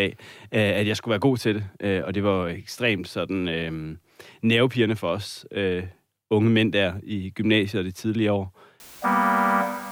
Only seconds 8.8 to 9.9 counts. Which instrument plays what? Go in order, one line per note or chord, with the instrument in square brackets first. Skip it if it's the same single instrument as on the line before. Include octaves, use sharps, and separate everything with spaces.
[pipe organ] G3 A#3 B3